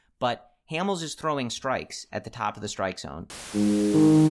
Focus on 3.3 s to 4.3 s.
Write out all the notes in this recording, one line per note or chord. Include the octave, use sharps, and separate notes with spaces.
G#2
D#3